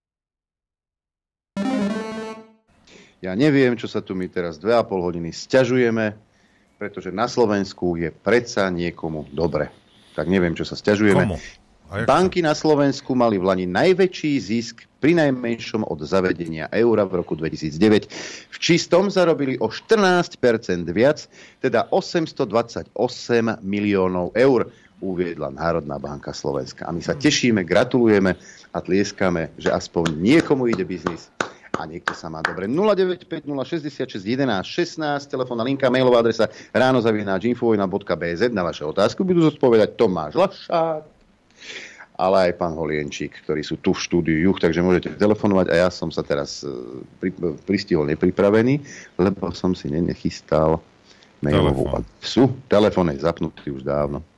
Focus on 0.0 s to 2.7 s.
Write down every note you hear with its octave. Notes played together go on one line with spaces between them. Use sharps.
G3
C4
G#3
G3
A3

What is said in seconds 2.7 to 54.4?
Ja neviem, čo sa tu my teraz 2,5 hodiny stiažujeme, pretože na Slovensku je predsa niekomu dobre. Tak neviem, čo sa stiažujeme. Komu? Banky na Slovensku mali v Lani najväčší zisk pri najmenšom od zavedenia eura v roku 2009. V čistom zarobili o 14% viac, teda 828 miliónov eur, uviedla Národná banka Slovenska. A my sa tešíme, gratulujeme a tlieskame, že aspoň niekomu ide biznis a niekto sa má dobre. 095066 11 16, telefónna linka, mailová adresa ránozavináč.infovojna.bz na vaše otázky budú zodpovedať Tomáš Lašák, ale aj pán Holienčík, ktorí sú tu v štúdiu Juch, takže môžete telefonovať a ja som sa teraz e, pri, pristihol nepripravený, lebo som si nenechystal mailovú adresu. Telefón je zapnutý už dávno.